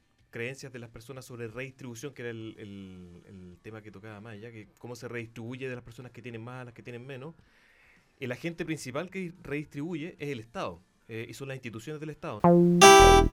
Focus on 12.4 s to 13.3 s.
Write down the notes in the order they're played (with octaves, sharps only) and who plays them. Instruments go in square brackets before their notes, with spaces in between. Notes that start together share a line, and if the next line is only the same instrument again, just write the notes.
[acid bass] F3
[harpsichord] E4 G4
[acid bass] E1